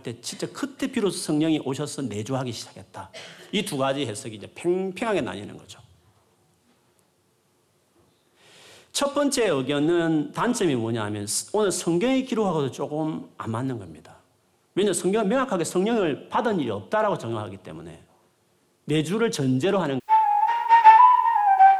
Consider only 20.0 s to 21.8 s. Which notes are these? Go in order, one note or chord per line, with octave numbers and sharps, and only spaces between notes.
A5
G#5
A5
A#5
A#5
A5
B5
A#5
A#5
G#5
G5
G5